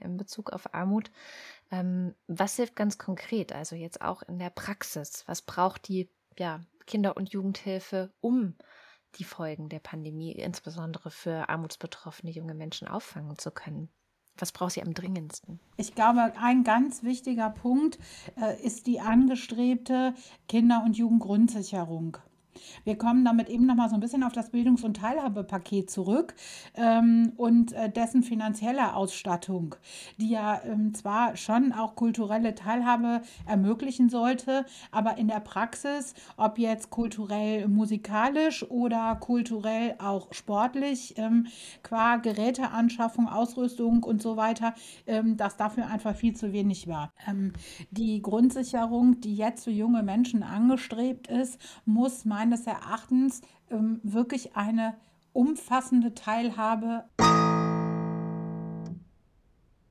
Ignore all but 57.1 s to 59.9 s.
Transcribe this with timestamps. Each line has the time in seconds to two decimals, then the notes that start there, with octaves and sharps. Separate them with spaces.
57.19 A1 A#5 D#6